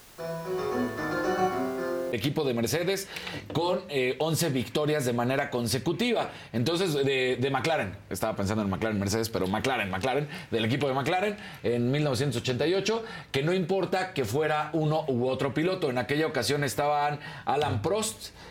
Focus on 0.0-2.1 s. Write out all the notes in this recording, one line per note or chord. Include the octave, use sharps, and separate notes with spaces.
E3
F#3
C#3 C#4
A2 B3
D3 D#3 D4
F3 F4
F#3 G3 F#4
F#3 F#4
C3
F3